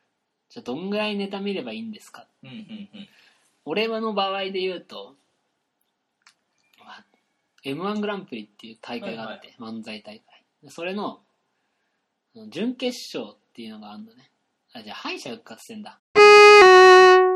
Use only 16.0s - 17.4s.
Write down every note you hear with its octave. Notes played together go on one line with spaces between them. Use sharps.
G#4
F#4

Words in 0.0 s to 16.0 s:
じゃあどんぐらいネタ見ればいいんですか？うんうんうん。俺はの場合で言うと、まあ M1 グランプリっていう大会があって、漫才大会。でそれの、あの準決勝っていうのがあるのね。あ、じゃあ敗者復活戦だ。